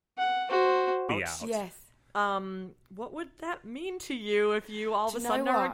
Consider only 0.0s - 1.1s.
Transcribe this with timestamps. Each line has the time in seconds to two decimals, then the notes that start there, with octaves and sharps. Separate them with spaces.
0.18 F#5
0.50 F#4 C5